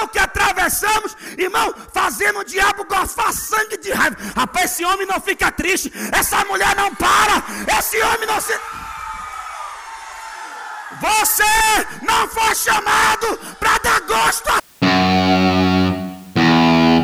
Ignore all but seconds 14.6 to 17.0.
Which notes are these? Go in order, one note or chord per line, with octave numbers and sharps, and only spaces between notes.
F#2
E2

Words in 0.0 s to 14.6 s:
o que atravessamos, irmão, fazendo o diabo gofar sangue de raiva. Rapaz, esse homem não fica triste, essa mulher não para, esse homem não se. Você não foi chamado para dar gosto a